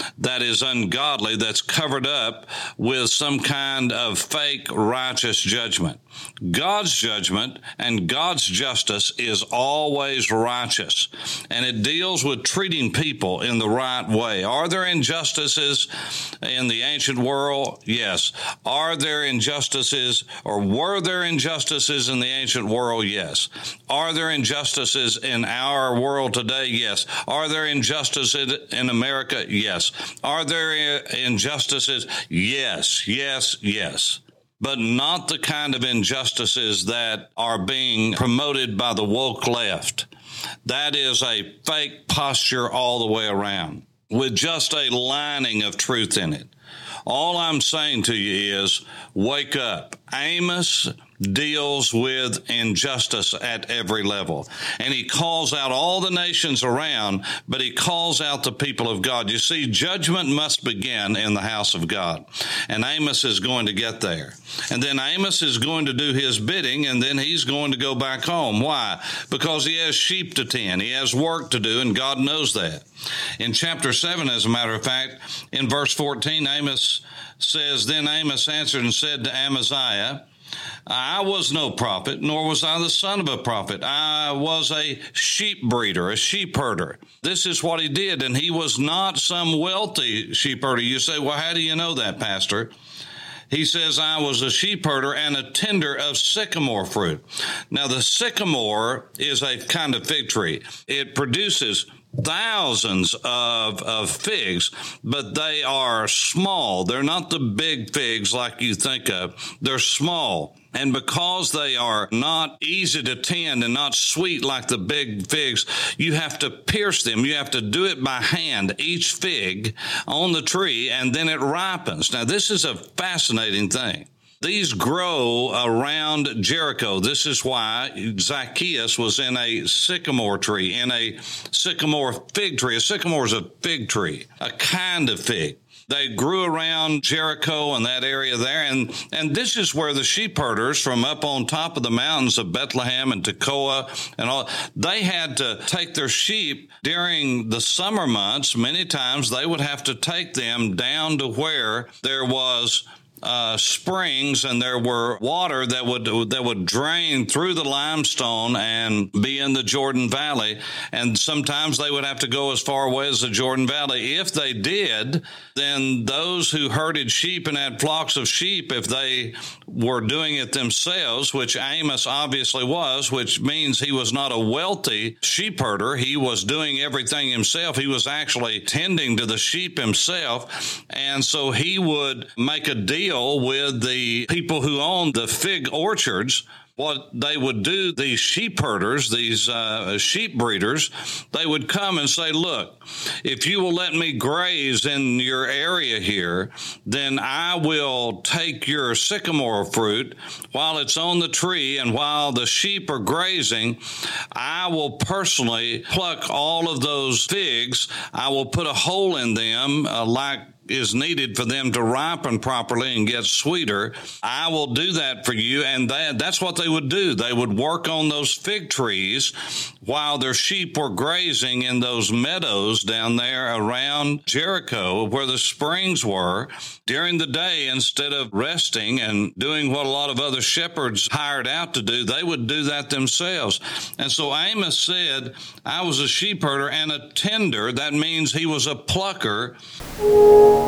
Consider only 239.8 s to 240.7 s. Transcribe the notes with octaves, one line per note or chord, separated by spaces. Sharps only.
D#2 C#3 A#3 G#4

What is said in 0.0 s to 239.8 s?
that is ungodly, that's covered up with some kind of fake righteous judgment. God's judgment and God's justice is always righteous, and it deals with treating people in the right way. Are there injustices in the ancient world? Yes. Are there injustices or were there injustices in the ancient world? Yes. Are there injustices in our world today? Yes. Are there injustices in America? Yes. Are there injustices? Yes, yes, yes but not the kind of injustices that are being promoted by the woke left. that is a fake posture all the way around with just a lining of truth in it. All I'm saying to you is wake up. Amos deals with injustice at every level. And he calls out all the nations around, but he calls out the people of God. You see, judgment must begin in the house of God. And Amos is going to get there. And then Amos is going to do his bidding, and then he's going to go back home. Why? Because he has sheep to tend, he has work to do, and God knows that. In chapter 7, as a matter of fact, in verse 14, Amos says, Then Amos answered and said to Amaziah, I was no prophet, nor was I the son of a prophet. I was a sheep breeder, a sheep herder. This is what he did, and he was not some wealthy sheep herder. You say, well, how do you know that, Pastor? He says, I was a sheep herder and a tender of sycamore fruit. Now, the sycamore is a kind of fig tree. It produces thousands of, of figs, but they are small. They're not the big figs like you think of. They're small. And because they are not easy to tend and not sweet like the big figs, you have to pierce them. You have to do it by hand, each fig on the tree, and then it ripens. Now, this is a fascinating thing. These grow around Jericho. This is why Zacchaeus was in a sycamore tree, in a sycamore fig tree. A sycamore is a fig tree, a kind of fig. They grew around Jericho and that area there. And, and this is where the sheep herders from up on top of the mountains of Bethlehem and Tekoa and all, they had to take their sheep during the summer months. Many times they would have to take them down to where there was uh, springs and there were water that would that would drain through the limestone and be in the Jordan Valley. And sometimes they would have to go as far away as the Jordan Valley. If they did, then those who herded sheep and had flocks of sheep, if they were doing it themselves, which Amos obviously was, which means he was not a wealthy sheep herder, he was doing everything himself. He was actually tending to the sheep himself, and so he would make a deal deal with the people who own the fig orchards what they would do, these sheep herders, these uh, sheep breeders, they would come and say, Look, if you will let me graze in your area here, then I will take your sycamore fruit while it's on the tree and while the sheep are grazing. I will personally pluck all of those figs. I will put a hole in them uh, like is needed for them to ripen properly and get sweeter. I will do that for you. And that, that's what they would do. They would work on those fig trees while their sheep were grazing in those meadows down there around Jericho where the springs were during the day instead of resting and doing what a lot of other shepherds hired out to do. They would do that themselves. And so Amos said, I was a sheep herder and a tender. That means he was a plucker